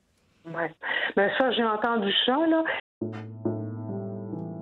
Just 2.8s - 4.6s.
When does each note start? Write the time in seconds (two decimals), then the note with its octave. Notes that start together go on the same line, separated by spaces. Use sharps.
3.01 A2
3.45 A2
3.89 G3
4.32 E3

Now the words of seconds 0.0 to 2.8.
Ouais. Ben ça, j'ai entendu ça, là.